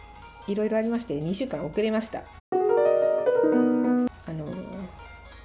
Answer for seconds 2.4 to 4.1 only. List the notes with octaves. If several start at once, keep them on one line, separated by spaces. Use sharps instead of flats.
F#4
G#4
A#4
D5
D#5
D#5
D5
B4
A#4
D#4
B3
B3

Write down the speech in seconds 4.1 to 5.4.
あの